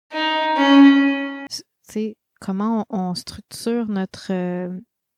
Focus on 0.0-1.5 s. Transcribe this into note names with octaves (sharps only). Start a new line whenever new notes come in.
D#4
C#4